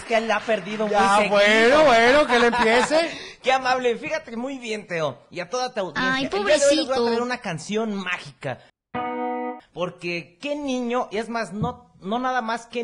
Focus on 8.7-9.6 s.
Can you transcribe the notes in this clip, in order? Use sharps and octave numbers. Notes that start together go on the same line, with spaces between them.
B3 D#4 F#5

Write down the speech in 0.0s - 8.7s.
que él ha perdido muy Ya, seguido. bueno, bueno, que le empiece. Qué amable, fíjate muy bien, Teo. Y a toda tu audiencia. Ay, El día de hoy les voy a pobrecito. traer una canción mágica.